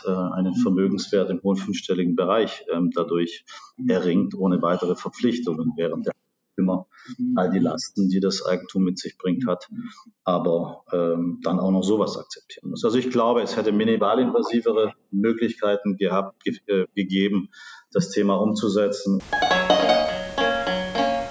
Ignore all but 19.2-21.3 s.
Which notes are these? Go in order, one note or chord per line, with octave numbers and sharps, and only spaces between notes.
G#5
F#5
F#3 C#5 E5
D#5 F#5
A#3 C#4
D#5 F#5
F#3
A#3 C#4
F#3
A#3 C#4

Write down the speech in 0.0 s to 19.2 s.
äh, einen Vermögenswert im hohen fünfstelligen Bereich ähm, dadurch erringt, ohne weitere Verpflichtungen, während der immer all die Lasten, die das Eigentum mit sich bringt, hat, aber ähm, dann auch noch sowas akzeptieren muss. Also ich glaube, es hätte minimalinvasivere Möglichkeiten gehabt, ge äh, gegeben, das Thema umzusetzen